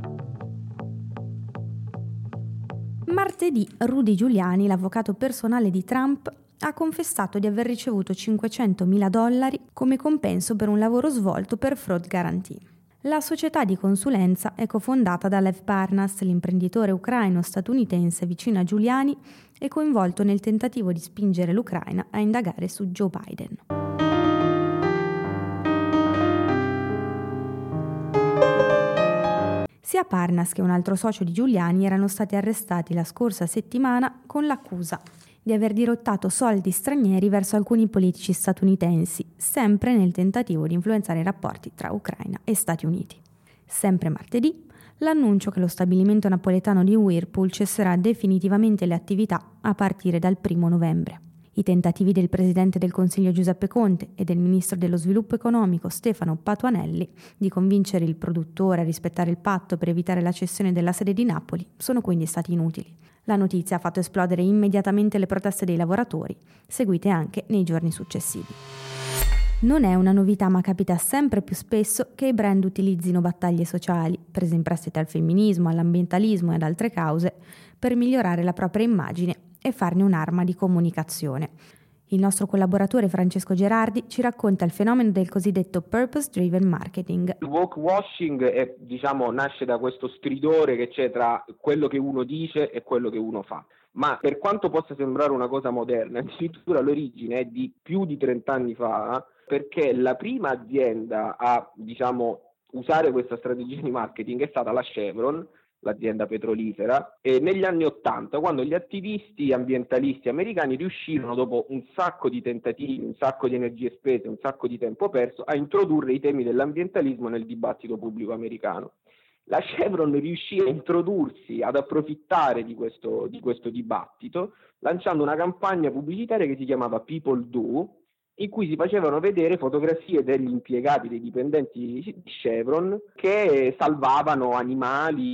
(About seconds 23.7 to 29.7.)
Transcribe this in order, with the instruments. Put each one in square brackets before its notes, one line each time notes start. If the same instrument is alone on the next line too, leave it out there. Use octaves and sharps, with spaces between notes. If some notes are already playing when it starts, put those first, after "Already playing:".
Already playing: [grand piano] G2 D#3 D4
D#3 D#4
F4
D#4
D#3 F4
F3 G4
G2
G2 D#4
D#4
G2
D#4
F4
C3 G4
G#3
C3
D#3
D3 G#4
D5
C5
G#3 C5
D5
F3 D#5
G#5
G2